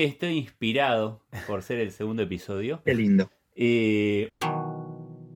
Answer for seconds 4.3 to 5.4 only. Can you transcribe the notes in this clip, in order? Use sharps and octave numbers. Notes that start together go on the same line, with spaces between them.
B2 D#3 E3 F#3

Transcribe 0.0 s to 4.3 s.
estoy inspirado por ser el segundo episodio. Qué lindo. Eh,